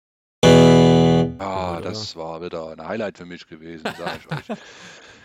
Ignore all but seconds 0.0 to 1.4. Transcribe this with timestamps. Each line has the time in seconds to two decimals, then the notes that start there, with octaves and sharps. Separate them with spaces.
0.43 E2 B2 B3